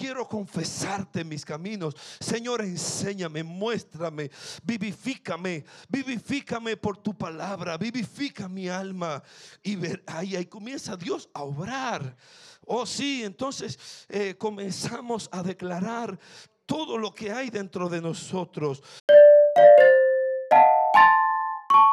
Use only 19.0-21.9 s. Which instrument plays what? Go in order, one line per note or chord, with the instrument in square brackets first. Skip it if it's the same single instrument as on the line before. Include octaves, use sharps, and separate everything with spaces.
[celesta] D5
D5 F5
C5 A6
D#5 F5 F#5 A5
G#5 A5 C6 A6
A5 C#6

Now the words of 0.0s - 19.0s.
quiero confesarte mis caminos. Señor, enséñame, muéstrame, vivifícame, vivifícame por tu palabra, vivifica mi alma. Y ver, ahí, ahí comienza Dios a obrar. Oh sí, entonces eh, comenzamos a declarar todo lo que hay dentro de nosotros,